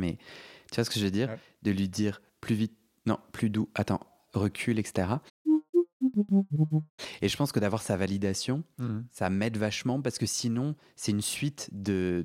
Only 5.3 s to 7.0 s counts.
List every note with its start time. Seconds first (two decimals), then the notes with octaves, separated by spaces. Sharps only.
5.46 D#4
5.74 F4
6.01 C4
6.15 G#3
6.30 G3
6.51 D3
6.57 D#3
6.71 D#3